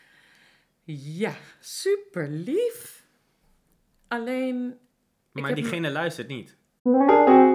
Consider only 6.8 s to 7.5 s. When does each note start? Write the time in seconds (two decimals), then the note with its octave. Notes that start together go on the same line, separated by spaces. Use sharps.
6.85 B3
6.94 C4
7.00 C#4
7.08 D4 G#4 A#4
7.27 C4 F#4 G#4